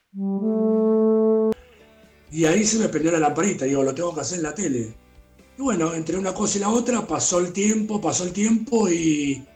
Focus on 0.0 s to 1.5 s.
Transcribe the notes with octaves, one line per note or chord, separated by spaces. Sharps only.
G3
A3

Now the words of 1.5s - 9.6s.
Y ahí se me prendió la lamparita, digo, lo tengo que hacer en la tele. Y bueno, entre una cosa y la otra pasó el tiempo, pasó el tiempo y